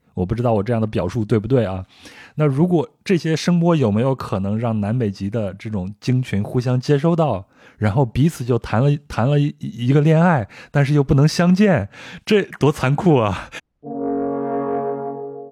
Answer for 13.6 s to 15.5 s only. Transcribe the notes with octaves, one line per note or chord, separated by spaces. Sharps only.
C#3 A#3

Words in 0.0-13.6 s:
我不知道我这样的表述对不对啊？那如果这些声波有没有可能让南北极的这种鲸群互相接收到？然后彼此就谈了谈了一一个恋爱，但是又不能相见，这多残酷啊！